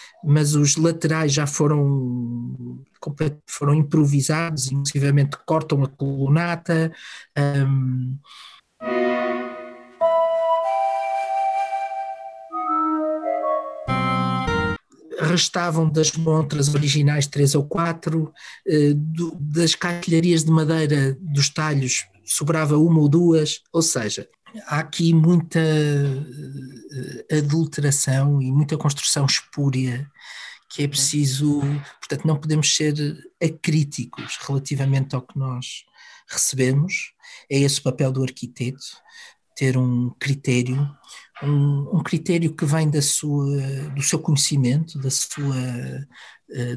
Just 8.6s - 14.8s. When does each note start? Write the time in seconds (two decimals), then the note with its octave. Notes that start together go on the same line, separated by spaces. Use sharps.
8.83 B3 F4 F#4 D#5
10.01 E5 B5
10.64 G5
12.52 E4 F#5 D#6
12.66 D#4 E6
12.97 D#5
13.23 G#4 C#5 E5 F5
13.41 C#5 D#5 C#6
13.88 B2 F#3 C4
14.47 F2 G#2 D#3 A#4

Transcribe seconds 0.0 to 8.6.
mas os laterais já foram, foram improvisados, inclusive cortam a colunata, um,